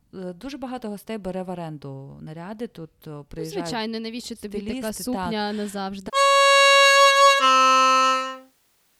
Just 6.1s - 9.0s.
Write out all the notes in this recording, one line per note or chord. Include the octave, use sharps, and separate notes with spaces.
C#5
C4